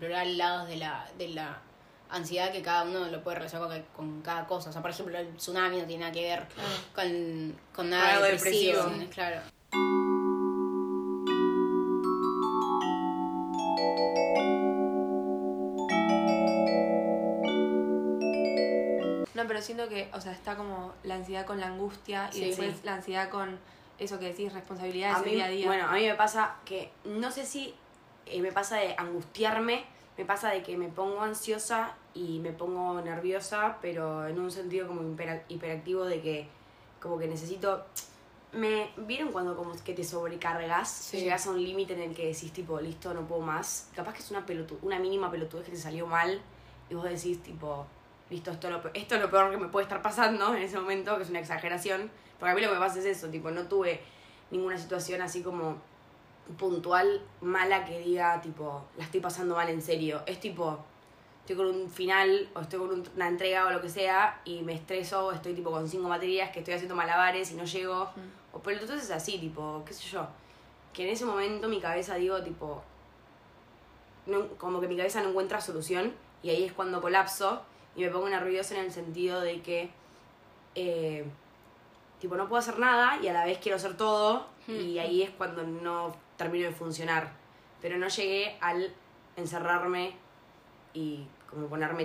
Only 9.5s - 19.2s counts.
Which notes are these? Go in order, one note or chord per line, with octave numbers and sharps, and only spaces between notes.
G#3 C#4 F#4 B5 D6
F#3 B3 D4 F#4 B5 D6
C#6 E6
B5 D6
A5 C#6
G#5 B5
F#3 C#4 E4 F#5 A5
A5
E5 G#5
B4 D5
B4 D5
C#5 E5
G#3 C#4 F#4 D5 F#5
A5
F#3 A3 E4 E5 G#5
D5 F#5
C#5 E5
C#5 E5
B4 D5
A3 D4 F#4
E5
D5
C#5
B4 D5
F#3 C#4 E4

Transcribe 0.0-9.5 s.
plural, lados de la, de la ansiedad que cada uno lo puede relacionar con, con cada cosa. O sea, por ejemplo, el tsunami no tiene nada que ver con, con nada algo depresivo. depresivo. Claro.